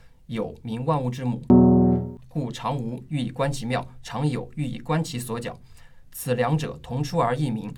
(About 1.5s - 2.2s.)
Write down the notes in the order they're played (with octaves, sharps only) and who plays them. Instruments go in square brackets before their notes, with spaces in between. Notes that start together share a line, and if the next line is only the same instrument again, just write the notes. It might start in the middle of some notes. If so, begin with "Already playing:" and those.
Already playing: [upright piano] E2 B2 F#3